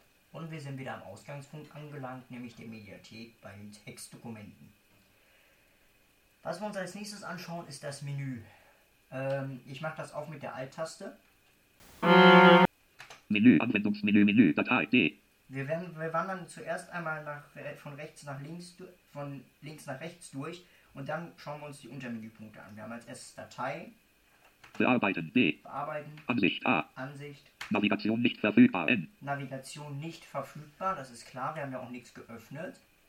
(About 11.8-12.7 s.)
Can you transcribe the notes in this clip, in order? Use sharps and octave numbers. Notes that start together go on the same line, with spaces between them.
F3 F#3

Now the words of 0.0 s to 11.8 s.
Und wir sind wieder am Ausgangspunkt angelangt, nämlich der Mediathek bei den Textdokumenten. Was wir uns als nächstes anschauen, ist das Menü. Ähm, ich mache das auch mit der Alt-Taste.